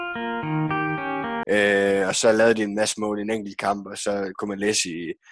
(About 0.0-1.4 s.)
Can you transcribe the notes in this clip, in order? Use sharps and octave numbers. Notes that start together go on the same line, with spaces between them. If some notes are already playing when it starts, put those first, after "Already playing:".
Already playing: F4
A#3
D#3
D#3 G4
C#4
A#3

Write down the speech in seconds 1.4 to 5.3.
Øh, og så lavede de en masse mål i en enkelt kamp, og så kunne man læse i